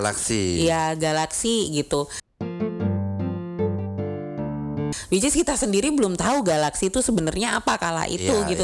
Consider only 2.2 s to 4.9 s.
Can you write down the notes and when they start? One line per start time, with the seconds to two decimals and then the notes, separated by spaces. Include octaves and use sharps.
2.41 F3 A#3
2.60 A3
2.80 G2 A#3
3.19 F3 C4
3.59 G2 A4
3.78 G4
3.98 D3 F4
4.38 D2
4.77 D3